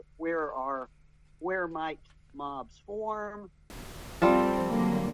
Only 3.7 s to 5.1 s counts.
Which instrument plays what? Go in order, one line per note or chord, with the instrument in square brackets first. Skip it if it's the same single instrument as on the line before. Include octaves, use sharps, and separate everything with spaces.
[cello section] F3 C4 [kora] G3 F4 A4
[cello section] D3 F#3 A#3